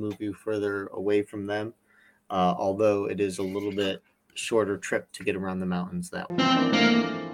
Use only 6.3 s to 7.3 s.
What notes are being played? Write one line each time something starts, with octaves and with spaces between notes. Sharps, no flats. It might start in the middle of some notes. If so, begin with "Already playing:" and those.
Already playing: F3
E3 C4
A#3 D4
A3 A#3 C4